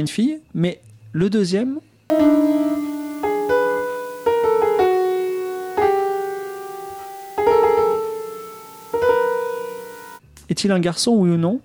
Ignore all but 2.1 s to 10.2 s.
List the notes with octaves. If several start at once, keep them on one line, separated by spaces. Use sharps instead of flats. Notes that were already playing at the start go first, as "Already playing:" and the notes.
Already playing: D#4 E4
D4
G#4
B4
A#4
A4
G#4
F#4
G#4
G4
G#4
A#4
A4
G#4
A4
A#4
B4
A#4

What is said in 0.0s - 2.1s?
une fille. Mais le deuxième,